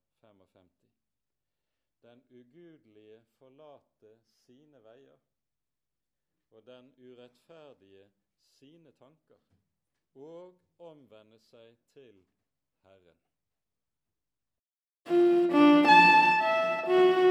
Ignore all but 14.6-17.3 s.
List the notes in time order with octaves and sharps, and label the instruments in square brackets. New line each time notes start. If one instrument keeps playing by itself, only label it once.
[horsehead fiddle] F4
D4
A5
E5
F#4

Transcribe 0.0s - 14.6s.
55. Den ugudelige forlater sine veier, og den urettferdige sine tanker og omvende seg til Herren.